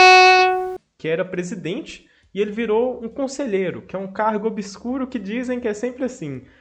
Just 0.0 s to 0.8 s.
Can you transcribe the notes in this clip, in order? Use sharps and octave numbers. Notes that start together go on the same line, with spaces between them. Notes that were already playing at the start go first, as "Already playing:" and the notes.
Already playing: F#4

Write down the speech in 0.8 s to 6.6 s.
que era presidente, e ele virou um conselheiro, que é um cargo obscuro que dizem que é sempre assim.